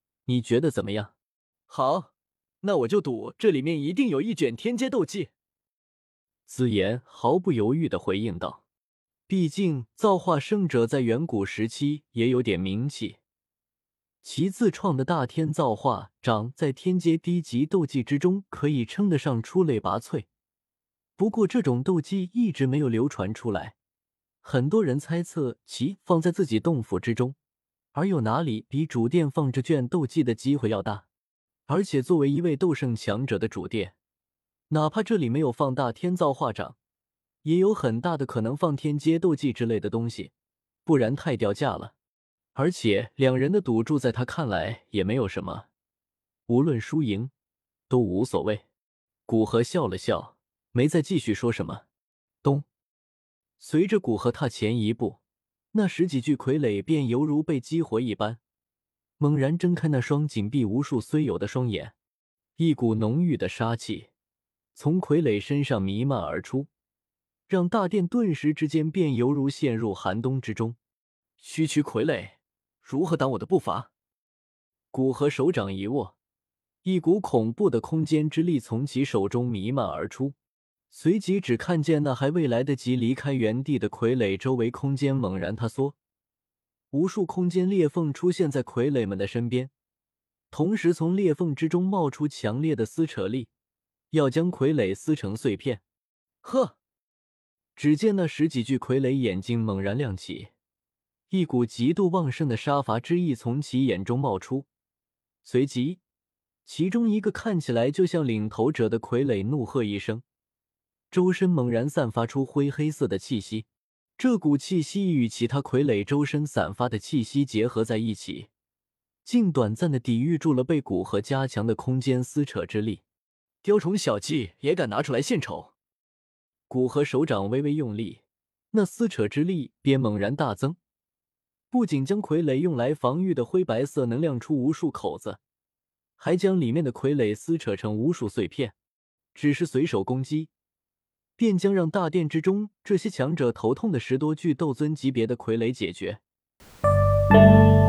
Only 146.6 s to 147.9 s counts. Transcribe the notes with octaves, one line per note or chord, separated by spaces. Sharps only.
G1 D5
G2 D3 A3 A5